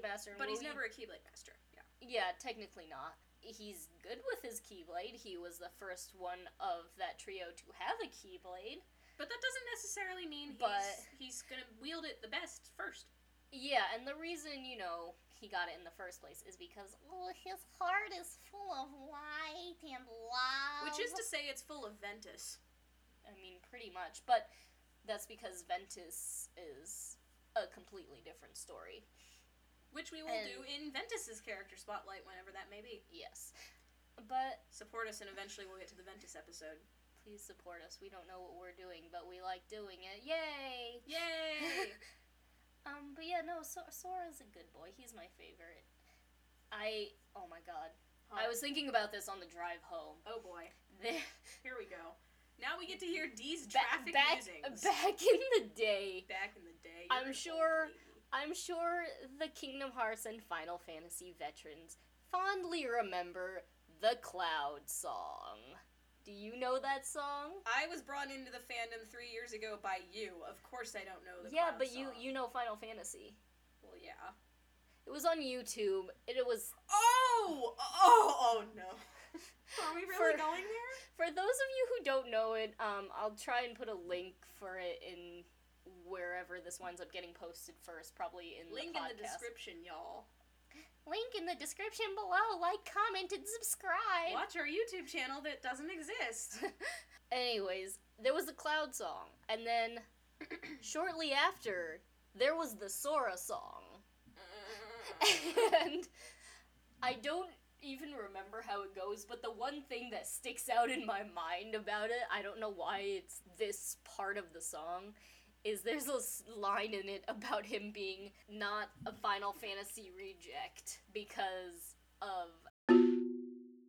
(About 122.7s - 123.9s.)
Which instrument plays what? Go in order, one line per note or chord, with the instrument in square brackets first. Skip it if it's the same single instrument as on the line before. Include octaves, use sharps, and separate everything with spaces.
[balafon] B3 F4 F#4